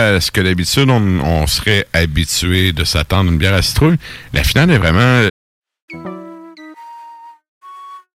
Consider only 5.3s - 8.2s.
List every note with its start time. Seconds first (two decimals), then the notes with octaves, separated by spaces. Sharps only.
5.90 E2 E4 C#7
6.05 F#3 D5
6.57 D#4 B6
6.76 A#5
7.63 C#6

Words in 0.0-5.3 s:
à ce que d'habitude on, on serait habitué de s'attendre à une bière à citrouille, la finale est vraiment.